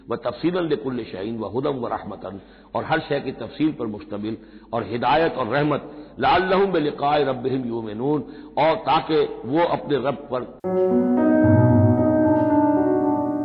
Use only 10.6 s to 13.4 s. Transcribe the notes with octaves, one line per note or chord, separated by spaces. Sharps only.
F#3
B3
D#4
B2
B2
D#4
D4
D4
F#4
D4